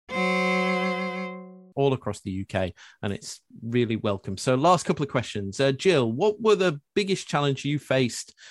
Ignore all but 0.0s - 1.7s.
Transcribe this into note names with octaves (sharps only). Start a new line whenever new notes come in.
F#3 C5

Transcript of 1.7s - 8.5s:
all across the UK, and it's really welcome. So, last couple of questions. Uh, Jill, what were the biggest challenge you faced